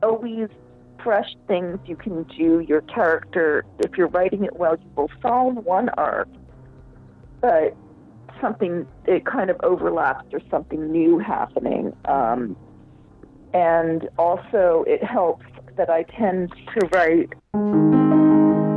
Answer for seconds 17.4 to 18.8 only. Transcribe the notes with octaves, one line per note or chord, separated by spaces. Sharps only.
G#3
D#3
C4
D#4
G#3
D#3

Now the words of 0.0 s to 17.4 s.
always fresh things you can do. Your character, if you're writing it well, you will solve one arc, but something it kind of overlaps. There's something new happening, um, and also it helps that I tend to write.